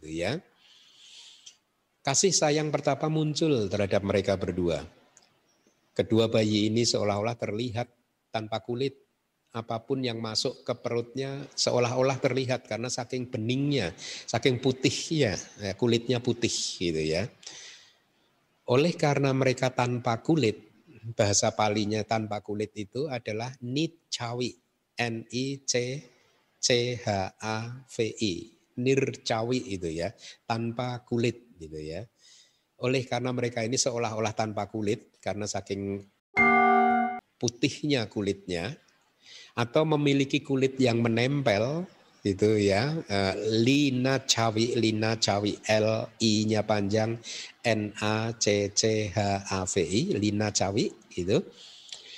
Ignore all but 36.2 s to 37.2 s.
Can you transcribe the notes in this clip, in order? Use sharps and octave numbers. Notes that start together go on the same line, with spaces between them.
A#3 G4 F#5 C7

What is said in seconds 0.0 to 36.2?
gitu ya. Kasih sayang pertapa muncul terhadap mereka berdua. Kedua bayi ini seolah-olah terlihat tanpa kulit. Apa pun yang masuk ke perutnya seolah-olah terlihat karena saking beningnya, saking putihnya, ya, kulitnya putih gitu ya. Oleh karena mereka tanpa kulit, bahasa palinya tanpa kulit itu adalah nicawi, N I C C H A V I, nircawi itu ya, tanpa kulit gitu ya. Oleh karena mereka ini seolah-olah tanpa kulit karena saking